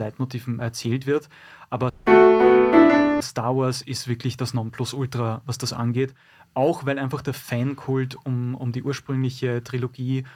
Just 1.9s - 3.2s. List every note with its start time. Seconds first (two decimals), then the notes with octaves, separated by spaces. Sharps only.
2.07 A3 F#4
2.40 B3 F#4
2.73 D4 E4
2.90 D4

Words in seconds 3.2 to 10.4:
Star Wars ist wirklich das Nonplusultra, was das angeht auch weil einfach der Fankult um, um die ursprüngliche Trilogie